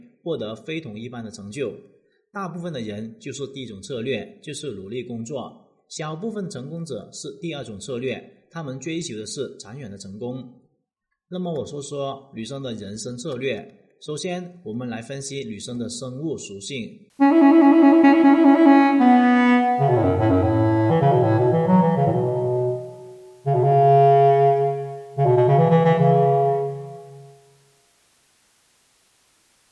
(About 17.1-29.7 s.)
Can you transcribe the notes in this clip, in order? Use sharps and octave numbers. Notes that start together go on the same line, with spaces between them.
C#4
E4
C#4
E4
C#4
E4
C#4
E4
C#4
E4
C#4
E4
C#4
E4
C#4
B3
C#3
B2
A2
F#2
A2
F#2
A2
E3
C#3
B2
A2
B2
E3
F#3
E3
C#3
A2
B2
C#3
B2
C#3
C#3
B2
B2
C#3
E3
E3
E3
C#3